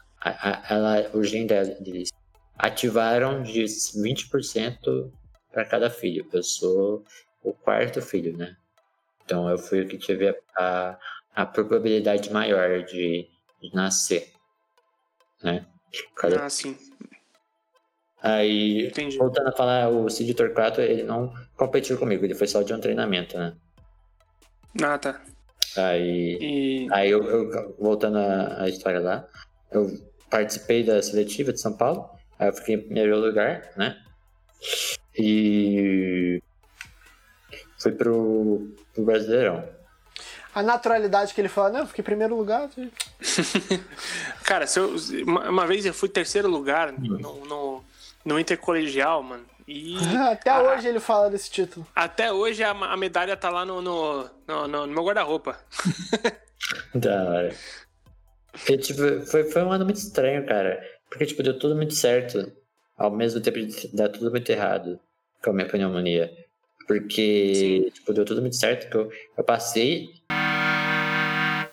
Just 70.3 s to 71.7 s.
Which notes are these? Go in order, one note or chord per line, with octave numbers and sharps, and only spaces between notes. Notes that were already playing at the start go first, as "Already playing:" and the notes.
Already playing: D#3 G3 B3 D#4
A#4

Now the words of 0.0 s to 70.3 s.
A, a, ela, o gene dela- deles ativaram de 20% para cada filho. Eu sou o quarto filho, né? Então eu fui o que tive a, a, a probabilidade maior de, de nascer. Né? Cada Ah, sim. Aí, Entendi. voltando a falar, o Cid Torquato, ele não competiu comigo, ele foi só de um treinamento, né? Ah, tá. Aí, E. aí eu, eu- voltando à, à história lá, eu participei da seletiva de São Paulo, aí eu fiquei em primeiro lugar, né? E fui pro, pro Brasileirão. A naturalidade que ele fala, não, eu fiquei em primeiro lugar. Cara, se eu, uma, uma vez eu fui terceiro lugar no, no, no Intercolegial, mano. E Até Ah. hoje ele fala desse título. até hoje a, a medalha tá lá no, no, no, no- no meu guarda-roupa. Da hora. E, tipo, foi, foi um ano muito estranho, cara. Porque, tipo, deu tudo muito certo. Ao mesmo tempo dar tudo muito errado com a minha pneumonia. Porque, tipo, deu tudo muito certo que eu, eu passei.